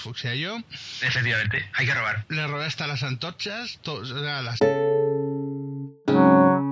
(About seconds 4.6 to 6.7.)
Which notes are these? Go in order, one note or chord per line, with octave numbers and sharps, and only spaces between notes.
C#3 A4
G#2 C#3 F#3 C4 C#4